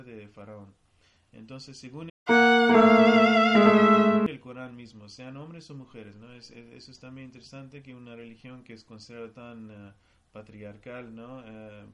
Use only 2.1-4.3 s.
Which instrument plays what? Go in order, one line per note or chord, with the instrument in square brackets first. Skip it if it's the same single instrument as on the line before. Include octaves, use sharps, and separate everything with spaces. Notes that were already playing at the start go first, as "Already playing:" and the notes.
[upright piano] A#3 [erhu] F#5
[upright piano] A#3
[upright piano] A3 [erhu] F5
[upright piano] G#3
[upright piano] A3 [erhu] E5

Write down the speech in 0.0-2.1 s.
de Faraón. Entonces, según